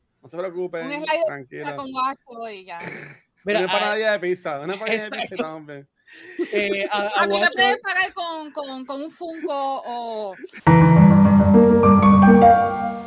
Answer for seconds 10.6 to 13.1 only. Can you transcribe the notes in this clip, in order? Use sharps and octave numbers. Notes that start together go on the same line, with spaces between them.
E3 A#5
E3
G2
G2
G2
G2
A#3
A#3
G2 D6
G2
C#6
G2
G5
A#3
F5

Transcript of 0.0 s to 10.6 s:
no se preocupen, Un tranquilo. con gasto y ya. Mira, una ah, panadilla de pizza, una panadilla de pizza, hombre. eh, a, a A mí me pueden pagar con, con, con un Funko o,